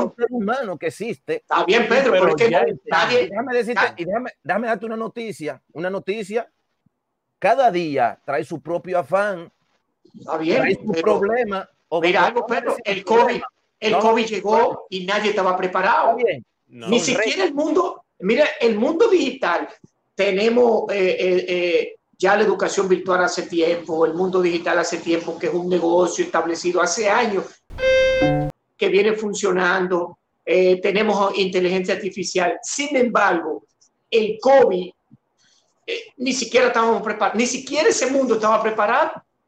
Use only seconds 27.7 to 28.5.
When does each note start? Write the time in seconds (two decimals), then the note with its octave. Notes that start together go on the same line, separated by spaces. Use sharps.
27.81 C5
28.22 D3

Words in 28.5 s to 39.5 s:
que viene funcionando, eh, tenemos inteligencia artificial. Sin embargo, el COVID, eh, ni siquiera estábamos preparados, ni siquiera ese mundo estaba preparado.